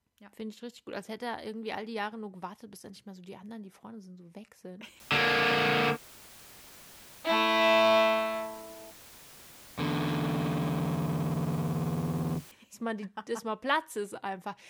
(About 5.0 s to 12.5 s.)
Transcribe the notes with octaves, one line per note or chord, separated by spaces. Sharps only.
D3 A#3
A3 E4
E2 D3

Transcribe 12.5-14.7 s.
dass, man die, dass mal Platz ist einfach.